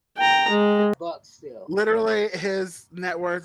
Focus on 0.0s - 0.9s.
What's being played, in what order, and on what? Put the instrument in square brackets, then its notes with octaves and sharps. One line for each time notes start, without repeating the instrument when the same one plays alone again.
[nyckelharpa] G5 A#5
G#3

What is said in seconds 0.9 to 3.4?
bucks still. Literally, his net worth